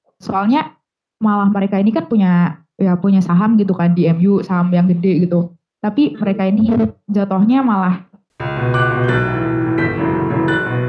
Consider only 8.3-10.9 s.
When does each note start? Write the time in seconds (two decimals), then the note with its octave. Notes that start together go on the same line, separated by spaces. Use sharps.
8.40 C#2
8.56 B2
8.74 C#2 D6 F#6
8.91 B2
9.04 G6
9.08 B1 F#6 A6
9.26 A2 E3
9.43 B1
9.61 A2 E3
9.78 G1 G6 B6
9.96 F#2 C#3 E3
10.13 G1
10.30 F#2 C#3 E3
10.48 F#1 F#6 A6
10.66 B2